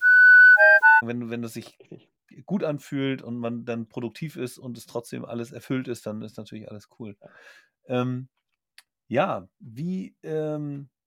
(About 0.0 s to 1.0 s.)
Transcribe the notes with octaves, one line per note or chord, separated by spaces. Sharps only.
F#6
D#5 G#5 G6
A5 B5 F#6